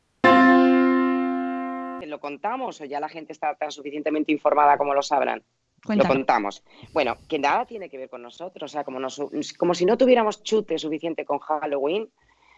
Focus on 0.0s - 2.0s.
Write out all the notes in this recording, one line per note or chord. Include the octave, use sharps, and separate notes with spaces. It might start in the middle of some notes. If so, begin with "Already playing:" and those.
C4 F4 A6